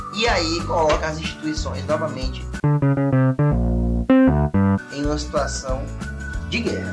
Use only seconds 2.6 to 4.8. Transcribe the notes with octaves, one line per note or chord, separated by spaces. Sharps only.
D3
C#3
C#3
C3
D3
A#1
C4
D2
G2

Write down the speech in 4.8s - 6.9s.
em uma situação de guerra.